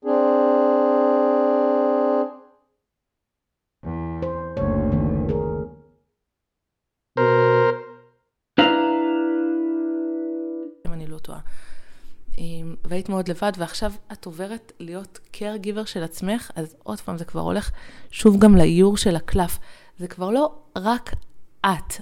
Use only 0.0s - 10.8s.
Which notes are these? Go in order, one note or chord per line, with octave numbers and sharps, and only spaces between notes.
C4 D4 G#4
E2
C5
F#1 D2 C#5
D#3 B3
G#4 A#4
B2 A#4 C5
D4 E4 B4 F5 A#5